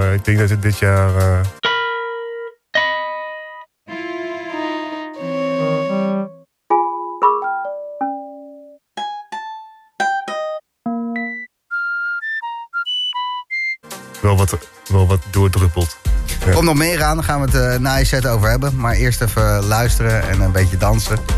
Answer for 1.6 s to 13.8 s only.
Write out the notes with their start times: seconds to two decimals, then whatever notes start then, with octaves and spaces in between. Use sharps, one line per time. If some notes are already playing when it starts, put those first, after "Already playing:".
1.65 A#4 B5
2.75 D#5 B5
3.89 E4 F4
4.52 D#4
5.18 E3 C4 C#5
5.55 D#3
5.88 G3
6.70 F4 G#4 G#5 B5
7.22 G#4 A#4 B5 C#6 D6 E6
7.42 G5 F6
7.65 D5
8.01 C#4
8.97 G#5
9.32 A5
10.00 G5
10.28 D#5
10.86 A#3
11.16 B6
11.71 F6
12.21 A6
12.42 A#5
12.74 F6
12.86 F#7
13.14 B5
13.51 C7